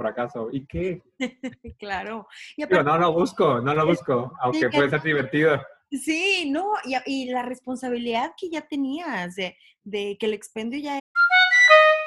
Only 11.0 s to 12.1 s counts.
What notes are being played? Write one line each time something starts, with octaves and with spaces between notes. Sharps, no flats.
F6
F#5
B6
D#5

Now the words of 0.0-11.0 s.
fracaso. ¿Y qué? claro. Pero no lo busco, no lo busco, aunque puede ser divertido. Sí, no, y, y, la responsabilidad que ya tenías de, de, que el expendio ya